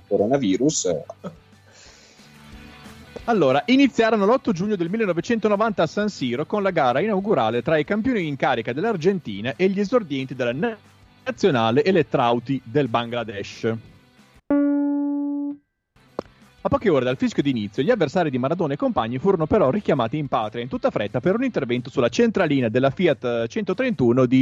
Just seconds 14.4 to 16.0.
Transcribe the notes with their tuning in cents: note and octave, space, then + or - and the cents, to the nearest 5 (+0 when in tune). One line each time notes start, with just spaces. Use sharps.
D4 -45